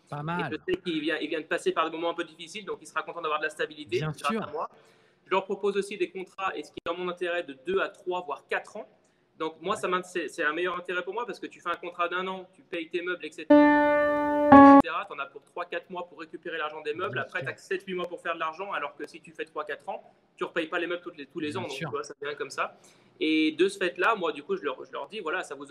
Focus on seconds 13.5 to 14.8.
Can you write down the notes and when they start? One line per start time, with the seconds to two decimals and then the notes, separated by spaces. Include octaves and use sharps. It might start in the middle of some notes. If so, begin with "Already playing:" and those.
Already playing: D4
14.52 C#4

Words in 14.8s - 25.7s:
Tu en as pour 3-4 mois pour récupérer l'argent des meubles. Après, tu as 7-8 mois pour faire de l'argent, alors que si tu fais 3-4 ans, tu ne repayes pas les meubles tous les, tous les ans. Donc tu vois, ça devient comme ça. Et de ce fait-là, moi, du coup, je leur, je leur dis, voilà, ça vous